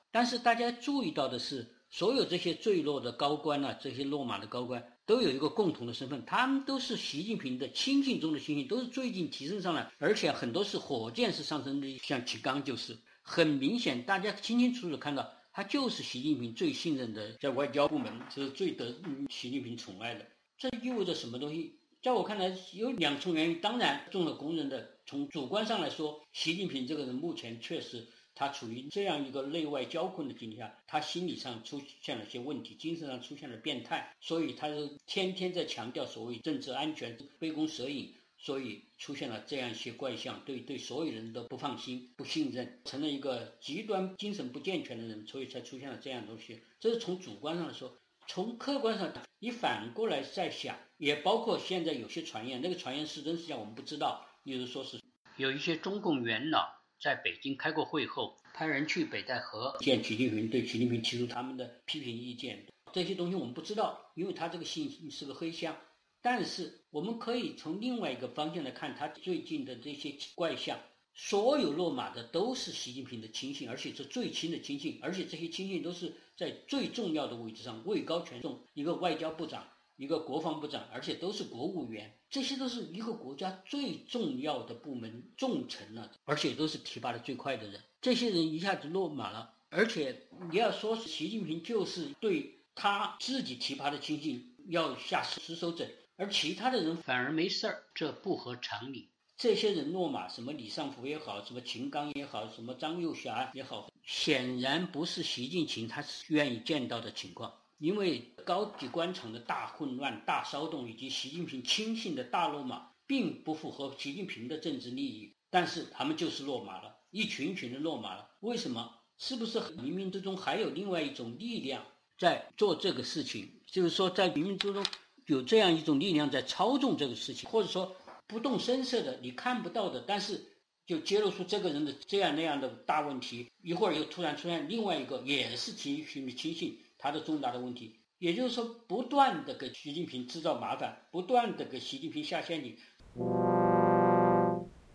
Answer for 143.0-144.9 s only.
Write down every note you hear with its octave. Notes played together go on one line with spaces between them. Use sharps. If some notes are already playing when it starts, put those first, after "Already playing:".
B2 F3 G3